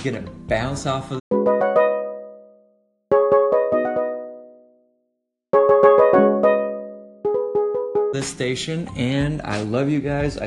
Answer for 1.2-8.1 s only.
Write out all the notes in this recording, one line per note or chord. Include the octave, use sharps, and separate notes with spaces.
G#3 C#4 F#4 B4
B4 D#5
C#5 F#5
B4 D#5
G#4 C#5
G#4 C#5
B4 D#5
B3 D#4 F#4 D#5
F#5
B4 D#5
G#4 C#5
G#4 C#5
G#4 C#5
B4 D#5
G#3 C#4 F#4 C#5 F#5
B4 D#5
G#4
B4
G#4
B4
G#4